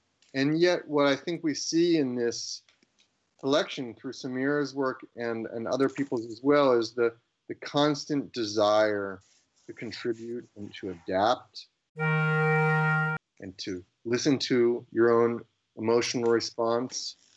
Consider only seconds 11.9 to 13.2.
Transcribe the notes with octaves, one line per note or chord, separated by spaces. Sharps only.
D#3 A#4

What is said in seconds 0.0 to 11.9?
And yet, what I think we see in this collection through Samira's work and, and other people's as well is the, the constant desire to contribute and to adapt